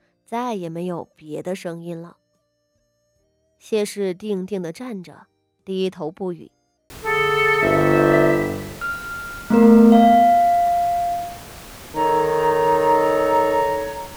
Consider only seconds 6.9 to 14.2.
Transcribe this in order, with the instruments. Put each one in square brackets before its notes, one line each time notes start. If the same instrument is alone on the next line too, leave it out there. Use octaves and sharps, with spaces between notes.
[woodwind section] D3 G#4 A4
[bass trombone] G1 [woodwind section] C5 D5 E5
[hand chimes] F6
A3 B3 A#4
F5
[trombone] D#3 [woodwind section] A4 C#5 A#5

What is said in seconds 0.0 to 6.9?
再也没有别的声音了。谢氏定定的站着，低头不语。